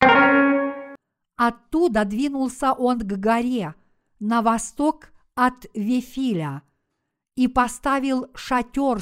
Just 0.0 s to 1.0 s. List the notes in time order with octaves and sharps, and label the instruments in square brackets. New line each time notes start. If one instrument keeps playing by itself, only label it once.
[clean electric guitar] C4
A#4
C#4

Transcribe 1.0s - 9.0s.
Оттуда двинулся он к горе на восток от Вифиля и поставил шатер